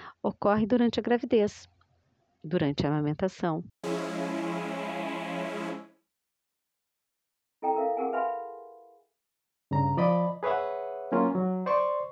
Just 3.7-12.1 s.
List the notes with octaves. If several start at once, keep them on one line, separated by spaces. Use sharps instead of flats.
F3 G#3 C#4 E4
E4 A4 D#5 G5 A#5
A4 A#4 E5 F5
G4 G#4 A#4 F#5 G#5
B4 E5 F5 G#5 B5 C6
G2 C#3 A#5
F3 D5 D#5 B5
G#4 B4 C#5 E5 F#5
F#3 A#3 C#4 F4
F#3
C5 D5 C6 C#6